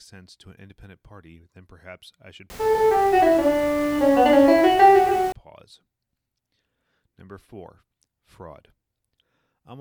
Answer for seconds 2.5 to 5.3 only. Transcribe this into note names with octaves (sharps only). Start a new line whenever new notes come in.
A4
A4
G4
F#4
E4
D4
C#4
B3
D4
C#4
E4
F#4
G4
F#4
G4
F#4